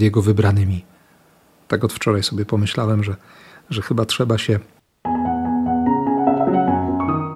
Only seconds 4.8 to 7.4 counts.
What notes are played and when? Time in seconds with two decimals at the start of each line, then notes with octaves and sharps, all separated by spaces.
5.05 E2 G#5
5.15 G#5
5.25 E2 F#5
5.45 E2 G#5
5.66 E2 F#5
5.86 C#3 A#5
6.06 C#3 G#5
6.18 F#5
6.27 C#3 E5
6.40 E5
6.47 F#3
6.54 F#5
6.67 F#2 G#5
6.88 F#2
7.00 C#6
7.08 D#3 D#6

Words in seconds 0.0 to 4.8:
Jego wybranymi. Tak od wczoraj sobie pomyślałem, że, że chyba trzeba się